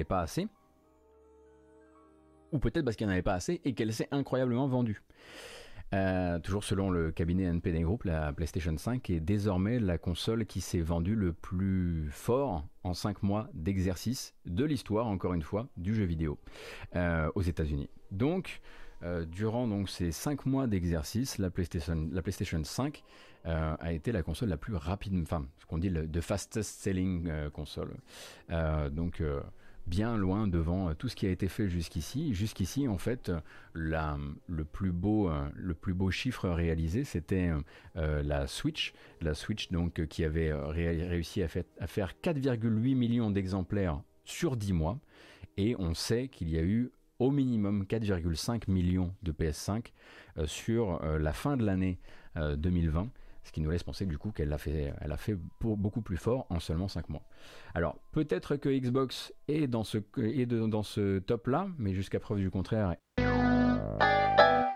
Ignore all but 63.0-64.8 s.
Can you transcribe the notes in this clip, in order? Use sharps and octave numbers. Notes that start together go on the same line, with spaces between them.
G#1 B3
D4 G#4 D5 G5
B3 D5 E5 G#5